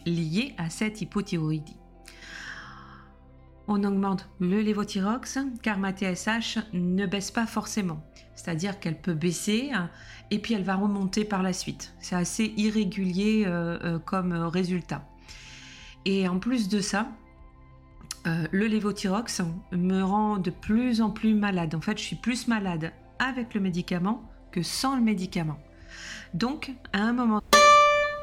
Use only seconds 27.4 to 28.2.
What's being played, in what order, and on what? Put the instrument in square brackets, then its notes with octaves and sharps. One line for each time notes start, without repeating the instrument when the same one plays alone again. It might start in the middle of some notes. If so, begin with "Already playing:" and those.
[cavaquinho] D5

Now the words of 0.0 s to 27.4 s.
liée à cette hypothyroïdie. On augmente le lévothyrox car ma TSH ne baisse pas forcément. C'est-à-dire qu'elle peut baisser hein, et puis elle va remonter par la suite. C'est assez irrégulier euh, euh, comme résultat. Et en plus de ça, euh, le lévothyrox me rend de plus en plus malade. En fait, je suis plus malade avec le médicament que sans le médicament. Donc, à un moment